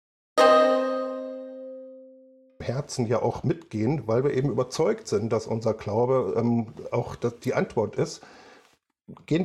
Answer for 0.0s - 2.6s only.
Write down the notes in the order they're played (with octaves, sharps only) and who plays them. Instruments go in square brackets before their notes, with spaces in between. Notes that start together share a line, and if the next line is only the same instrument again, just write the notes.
[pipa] C4 C5 D#5